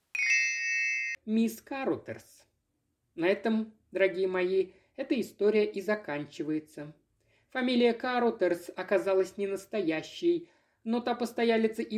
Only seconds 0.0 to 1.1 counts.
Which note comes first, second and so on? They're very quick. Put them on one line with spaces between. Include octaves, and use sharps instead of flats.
D#7 C#7 C7 A#6 E7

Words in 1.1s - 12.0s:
мисс Карутерс. На этом, дорогие мои, эта история и заканчивается. Фамилия Карутерс оказалась не настоящей, но та постоялица и